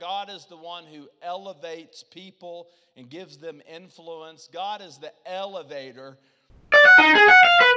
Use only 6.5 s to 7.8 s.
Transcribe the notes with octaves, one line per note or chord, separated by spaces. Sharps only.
D5
F#5
D#4
G#4
F#5
F5
B4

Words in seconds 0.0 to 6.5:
God is the one who elevates people and gives them influence. God is the elevator